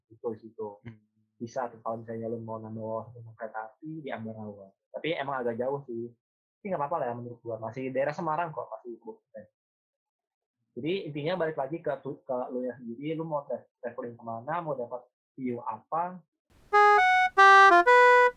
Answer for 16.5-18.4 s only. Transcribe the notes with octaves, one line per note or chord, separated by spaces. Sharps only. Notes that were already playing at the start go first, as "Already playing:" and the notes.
G#4
F#5
G4
F4
B4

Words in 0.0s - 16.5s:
Itu situ. Hmm. Bisa tuh kalau misalnya lu mau nambah museum kereta api di Ambarawa. Tapi emang agak jauh sih. Tapi nggak apa-apa lah ya menurut gua. Masih daerah Semarang kok, masih kabupaten. Jadi intinya balik lagi ke ke lu nya sendiri, lu mau tra- traveling ke mana, mau dapat view apa,